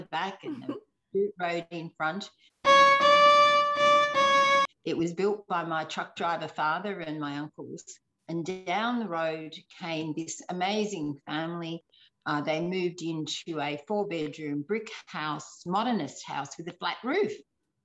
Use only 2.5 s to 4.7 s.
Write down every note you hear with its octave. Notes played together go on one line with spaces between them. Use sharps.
C#5
D5
D5
C#5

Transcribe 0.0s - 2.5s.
back and a dirt road in front.